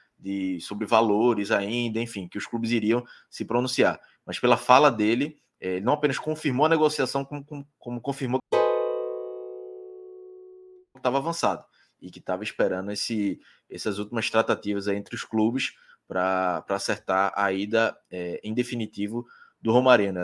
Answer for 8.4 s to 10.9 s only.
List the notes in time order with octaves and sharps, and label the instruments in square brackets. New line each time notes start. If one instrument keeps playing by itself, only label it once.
[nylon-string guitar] F#4 A4 B4 C5 D#5 G#5